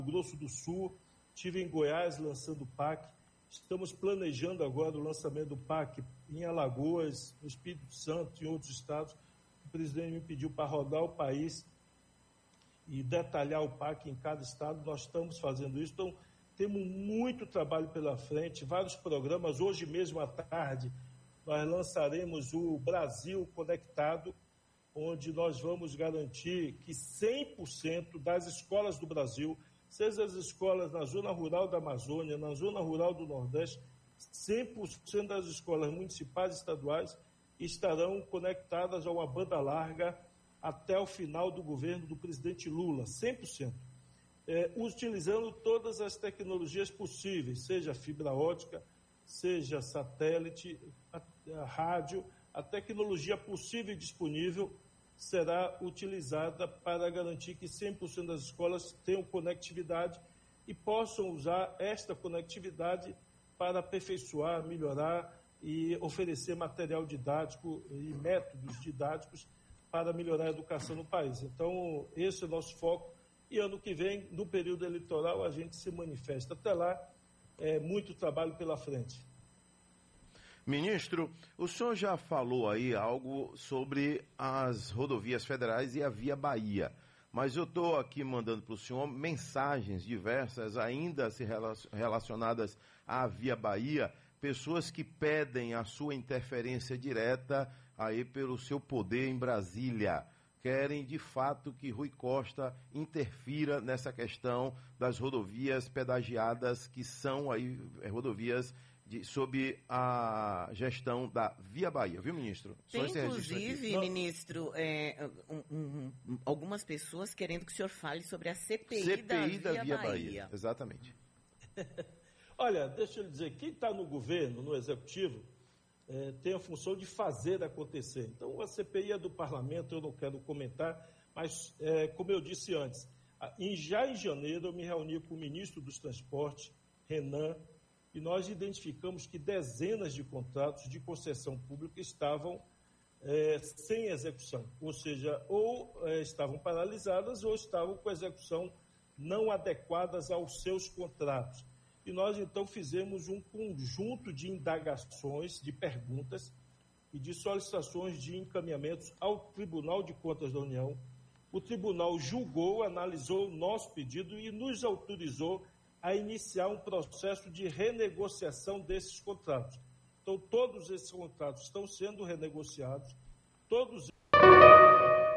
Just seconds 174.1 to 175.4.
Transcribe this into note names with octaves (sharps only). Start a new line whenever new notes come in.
D5
F#4
D5
D#5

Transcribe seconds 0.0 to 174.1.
Grosso do Sul, tive em Goiás lançando o PAC. Estamos planejando agora o lançamento do PAC em Alagoas, no Espírito Santo e outros estados. O presidente me pediu para rodar o país e detalhar o PAC em cada estado. Nós estamos fazendo isso. Então, temos muito trabalho pela frente, vários programas. Hoje mesmo à tarde, nós lançaremos o Brasil Conectado, onde nós vamos garantir que 100% das escolas do Brasil seja as escolas na zona rural da Amazônia, na zona rural do Nordeste, 100% das escolas municipais e estaduais estarão conectadas a uma banda larga até o final do governo do presidente Lula, 100%. É, utilizando todas as tecnologias possíveis, seja fibra ótica, seja satélite, a, a rádio, a tecnologia possível e disponível será utilizada para garantir que 100% das escolas tenham conectividade e possam usar esta conectividade para aperfeiçoar, melhorar e oferecer material didático e métodos didáticos para melhorar a educação no país. Então, esse é o nosso foco. E ano que vem, no período eleitoral, a gente se manifesta. Até lá, é muito trabalho pela frente. Ministro, o senhor já falou aí algo sobre as rodovias federais e a Via Bahia, mas eu estou aqui mandando para o senhor mensagens diversas, ainda se relacionadas à Via Bahia, pessoas que pedem a sua interferência direta aí pelo seu poder em Brasília. Querem de fato que Rui Costa interfira nessa questão das rodovias pedagiadas, que são aí rodovias de, sob a gestão da Via Bahia, viu, ministro? Tem, inclusive, ministro, é, um, um, algumas pessoas querendo que o senhor fale sobre a CPI, CPI da, Via, da Via Bahia. Bahia. Exatamente. Olha, deixa eu dizer, quem está no governo, no executivo, é, tem a função de fazer acontecer. Então, a CPI é do parlamento, eu não quero comentar, mas, é, como eu disse antes, em, já em janeiro eu me reuni com o ministro dos Transportes, Renan, e nós identificamos que dezenas de contratos de concessão pública estavam é, sem execução, ou seja, ou é, estavam paralisadas ou estavam com execução não adequadas aos seus contratos. E nós então fizemos um conjunto de indagações, de perguntas e de solicitações de encaminhamentos ao Tribunal de Contas da União. O tribunal julgou, analisou o nosso pedido e nos autorizou a iniciar um processo de renegociação desses contratos. Então, todos esses contratos estão sendo renegociados, todos